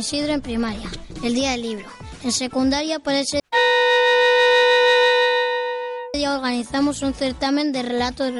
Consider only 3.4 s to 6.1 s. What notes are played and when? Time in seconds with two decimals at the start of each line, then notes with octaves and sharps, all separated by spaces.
3.53 B4 A#5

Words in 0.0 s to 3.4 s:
Isidro en primaria, el Día del Libro. En secundaria, por ese